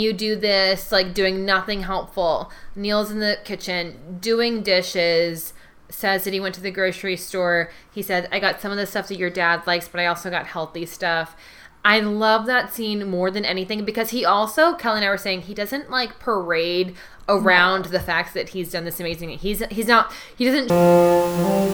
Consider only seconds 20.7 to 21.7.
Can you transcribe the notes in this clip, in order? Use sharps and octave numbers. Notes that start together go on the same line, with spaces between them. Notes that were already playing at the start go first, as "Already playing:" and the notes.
Already playing: F3
F3
G3